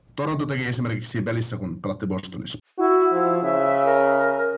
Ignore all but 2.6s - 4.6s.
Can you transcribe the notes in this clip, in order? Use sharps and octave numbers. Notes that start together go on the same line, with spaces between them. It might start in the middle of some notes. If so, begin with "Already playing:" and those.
E4 F#4
F3
C#3 E5
A#4